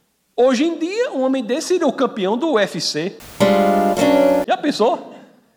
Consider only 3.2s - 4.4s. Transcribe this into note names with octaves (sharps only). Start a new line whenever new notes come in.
G3 G#3 C4 D4 F4
G2 F#3 B3 C#4 D4